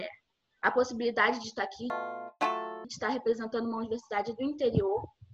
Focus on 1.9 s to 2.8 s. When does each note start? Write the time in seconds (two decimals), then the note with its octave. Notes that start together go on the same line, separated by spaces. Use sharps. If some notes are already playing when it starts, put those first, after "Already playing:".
Already playing: B2 A3 F4
2.41 F#3 A3 F4 A4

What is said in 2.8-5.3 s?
de estar representando uma universidade do interior,